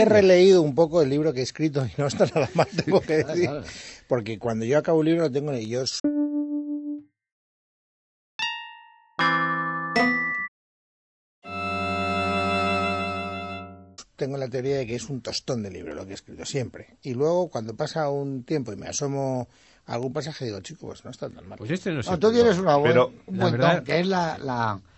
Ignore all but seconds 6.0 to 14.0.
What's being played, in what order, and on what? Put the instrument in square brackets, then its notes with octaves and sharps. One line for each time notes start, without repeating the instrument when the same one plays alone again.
[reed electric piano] D4
[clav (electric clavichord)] A5 A#5
[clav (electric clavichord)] E3 C4 [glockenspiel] D6 A6
[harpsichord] A#3 B3 [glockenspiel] B6
[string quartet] F#2 G3 F5 E6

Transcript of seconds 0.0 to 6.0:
releído un poco el libro que he escrito y no está nada mal, tengo que decir. claro. Porque cuando yo acabo un libro, lo tengo, yo